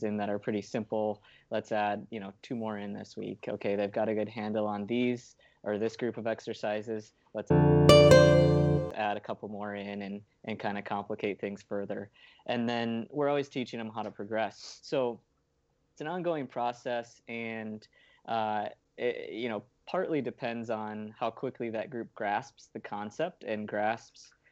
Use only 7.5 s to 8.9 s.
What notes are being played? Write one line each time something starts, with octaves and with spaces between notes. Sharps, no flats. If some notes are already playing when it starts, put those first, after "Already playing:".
Already playing: F2 D3 A3
D5
C5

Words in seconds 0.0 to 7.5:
in that are pretty simple? Let's add, you know, two more in this week. Okay, they've got a good handle on these or this group of exercises. Let's